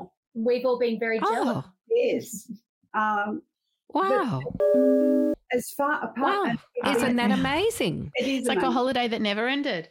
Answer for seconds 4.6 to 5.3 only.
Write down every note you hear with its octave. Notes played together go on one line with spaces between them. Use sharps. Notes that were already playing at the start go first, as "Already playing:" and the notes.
Already playing: G#4 D5
C4
D#4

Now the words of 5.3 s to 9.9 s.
as far apart, Wow! and it Isn't that amazing? It is It's like a holiday that never ended.